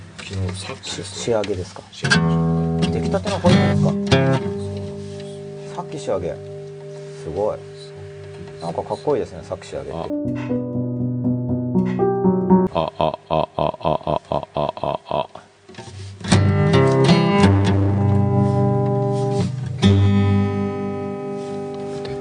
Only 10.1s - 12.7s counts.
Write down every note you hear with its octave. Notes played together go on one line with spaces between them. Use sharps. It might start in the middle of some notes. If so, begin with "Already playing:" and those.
Already playing: D4
B2
B3
B2
B2
B2
B2
F#3
G4
F#3
F#3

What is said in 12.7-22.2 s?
たああああああああああ